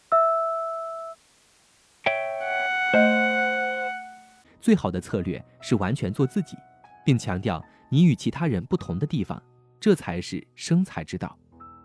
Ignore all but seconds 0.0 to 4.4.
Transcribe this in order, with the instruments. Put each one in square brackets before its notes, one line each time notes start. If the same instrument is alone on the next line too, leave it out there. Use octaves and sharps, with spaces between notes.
[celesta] E5 E6
[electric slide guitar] C#5 E5 G5
[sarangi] F#5
[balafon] A3 D#5 [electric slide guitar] C5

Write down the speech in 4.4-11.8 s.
最好的策略是完全做自己，并强调你与其他人不同的地方，这才是生财之道。